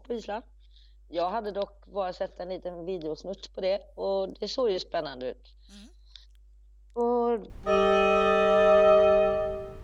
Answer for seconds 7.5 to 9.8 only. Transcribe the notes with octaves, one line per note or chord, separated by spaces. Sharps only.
G3 A4 D#5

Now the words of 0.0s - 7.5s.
på Island. Jag hade dock bara sett en liten videosnutt på det och det såg ju spännande ut. Mm. Och